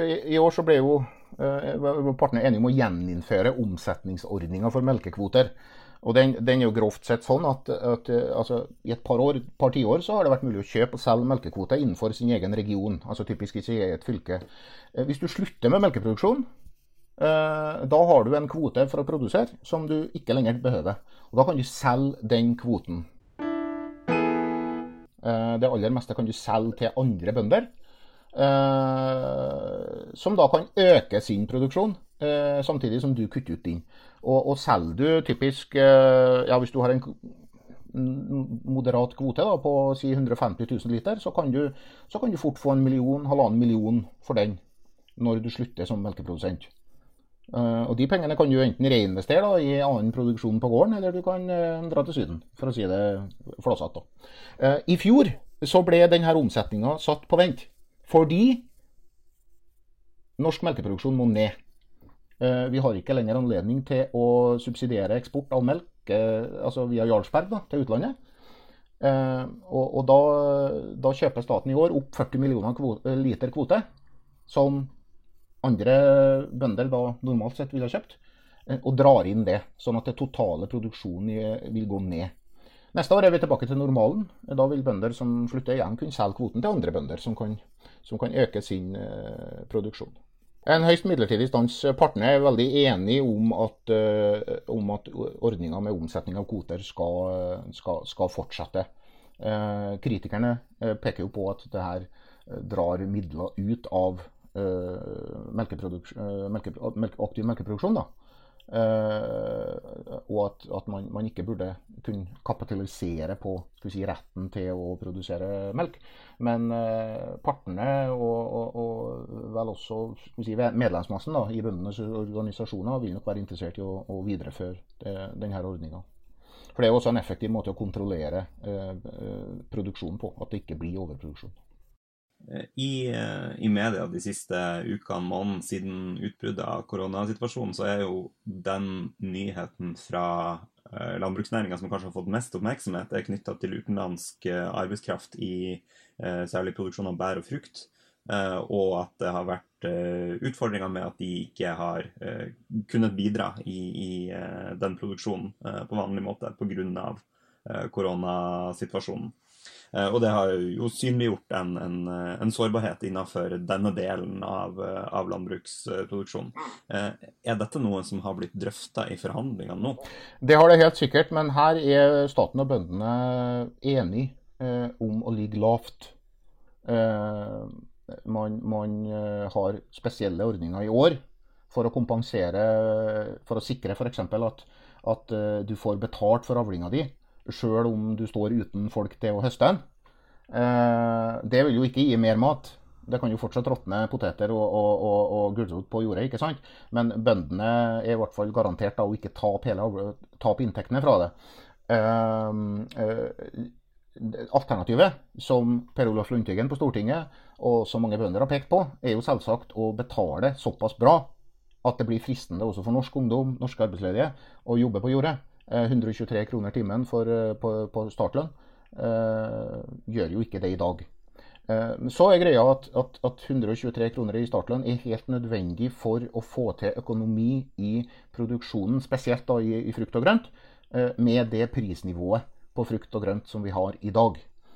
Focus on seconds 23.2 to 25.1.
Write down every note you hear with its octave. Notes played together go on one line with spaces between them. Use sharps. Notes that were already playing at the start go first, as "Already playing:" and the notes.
D4 E4
E3 B3 E4 G#4 A4 D#7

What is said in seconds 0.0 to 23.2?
I år så ble jo uh, partene enige om å gjeninnføre omsetningsordninga for melkekvoter. Og den, den, er jo grovt sett sånn at, at altså, i et par år, par tiår så har det vært mulig å kjøpe og selge melkekvoter innenfor sin egen region. altså Typisk i et fylke. Hvis du slutter med melkeproduksjon, da har du en kvote for å produsere som du ikke lenger behøver. Og Da kan du selge den kvoten.